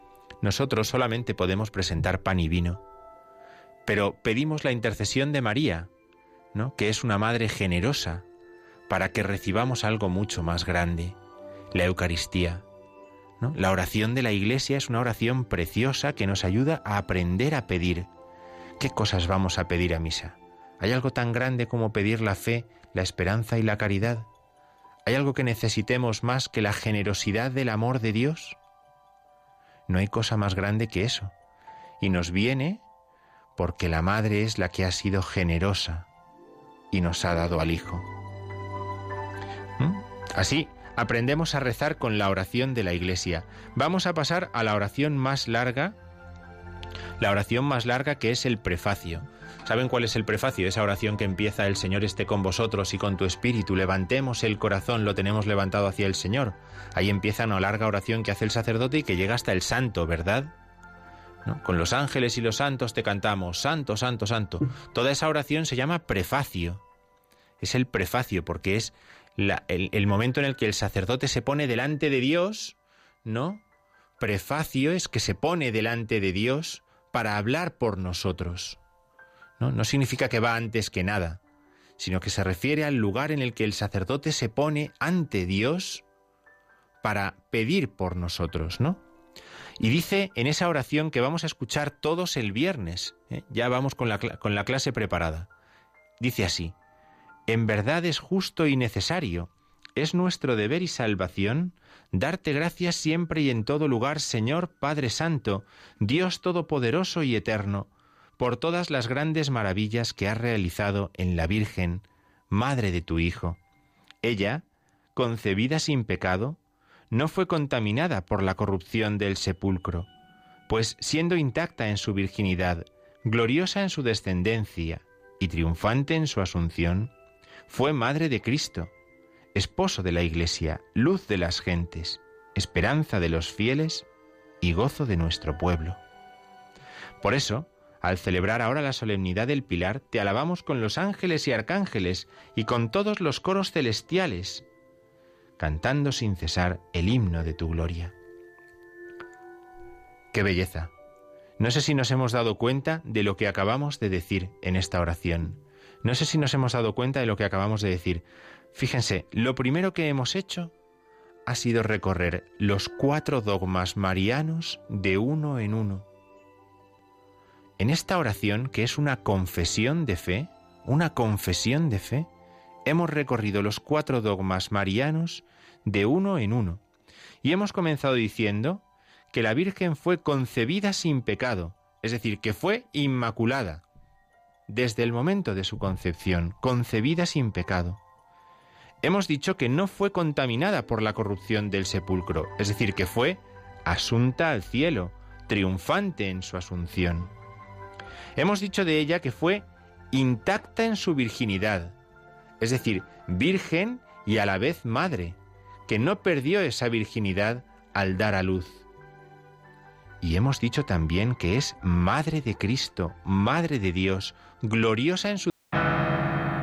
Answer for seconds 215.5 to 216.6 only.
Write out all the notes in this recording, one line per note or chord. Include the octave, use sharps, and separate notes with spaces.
G1 C#2 E3 D#5 E6 F#6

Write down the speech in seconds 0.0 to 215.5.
Nosotros solamente podemos presentar pan y vino, pero pedimos la intercesión de María, ¿no? que es una madre generosa, para que recibamos algo mucho más grande, la Eucaristía. La oración de la Iglesia es una oración preciosa que nos ayuda a aprender a pedir. ¿Qué cosas vamos a pedir a misa? ¿Hay algo tan grande como pedir la fe, la esperanza y la caridad? ¿Hay algo que necesitemos más que la generosidad del amor de Dios? No hay cosa más grande que eso. Y nos viene porque la Madre es la que ha sido generosa y nos ha dado al Hijo. ¿Mm? Así, aprendemos a rezar con la oración de la Iglesia. Vamos a pasar a la oración más larga, la oración más larga que es el prefacio. ¿Saben cuál es el prefacio? Esa oración que empieza el Señor esté con vosotros y con tu espíritu. Levantemos el corazón, lo tenemos levantado hacia el Señor. Ahí empieza una larga oración que hace el sacerdote y que llega hasta el santo, ¿verdad? Con los ángeles y los santos te cantamos, santo, santo, santo. Toda esa oración se llama prefacio. Es el prefacio porque es el, momento en el que el sacerdote se pone delante de Dios, ¿no? Prefacio es que se pone delante de Dios para hablar por nosotros. ¿no? no significa que va antes que nada, sino que se refiere al lugar en el que el sacerdote se pone ante Dios para pedir por nosotros, ¿no? Y dice en esa oración que vamos a escuchar todos el viernes, ¿eh? ya vamos con la, con la clase preparada. Dice así, en verdad es justo y necesario, es nuestro deber y salvación darte gracias siempre y en todo lugar, Señor Padre Santo, Dios Todopoderoso y Eterno, por todas las grandes maravillas que has realizado en la Virgen, Madre de tu Hijo. Ella, concebida sin pecado, no fue contaminada por la corrupción del sepulcro, pues siendo intacta en su virginidad, gloriosa en su descendencia y triunfante en su asunción, fue madre de Cristo, esposo de la Iglesia, luz de las gentes, esperanza de los fieles y gozo de nuestro pueblo. Por eso, al celebrar ahora la solemnidad del Pilar, te alabamos con los ángeles y arcángeles y con todos los coros celestiales, cantando sin cesar el himno de tu gloria. ¡Qué belleza! No sé si nos hemos dado cuenta de lo que acabamos de decir en esta oración. No sé si nos hemos dado cuenta de lo que acabamos de decir. Fíjense, lo primero que hemos hecho ha sido recorrer los cuatro dogmas marianos de uno en uno. En esta oración, que es una confesión de fe, una confesión de fe, hemos recorrido los cuatro dogmas marianos de uno en uno. Y hemos comenzado diciendo que la Virgen fue concebida sin pecado, es decir, que fue inmaculada, desde el momento de su concepción, concebida sin pecado. Hemos dicho que no fue contaminada por la corrupción del sepulcro, es decir, que fue asunta al cielo, triunfante en su asunción. Hemos dicho de ella que fue intacta en su virginidad, es decir, virgen y a la vez madre, que no perdió esa virginidad al dar a luz. Y hemos dicho también que es Madre de Cristo, Madre de Dios, gloriosa en su